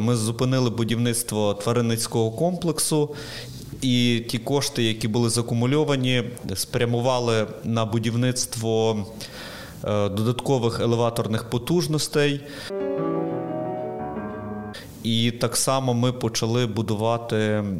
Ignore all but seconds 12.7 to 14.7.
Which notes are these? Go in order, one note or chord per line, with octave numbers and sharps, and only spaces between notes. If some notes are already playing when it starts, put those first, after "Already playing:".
Already playing: G3
C#4
E3
F#3
B2
D#4
F#3
A3
D2
G#2
G#2
G#3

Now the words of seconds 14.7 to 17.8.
І так само ми почали будувати,